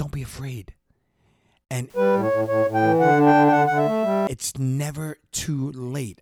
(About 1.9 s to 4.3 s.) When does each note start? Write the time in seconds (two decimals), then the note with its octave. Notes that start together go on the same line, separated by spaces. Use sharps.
1.96 G3 B4
2.14 A2
2.23 C#5
2.31 A2
2.48 A2 C#5
2.65 A2
2.74 G5
2.83 E3
3.00 D3 F#5
3.18 D4
3.26 G5
3.34 D3
3.47 G5
3.52 D3 F#5
3.67 D3 F#5
3.77 E5
3.86 A3
4.03 G3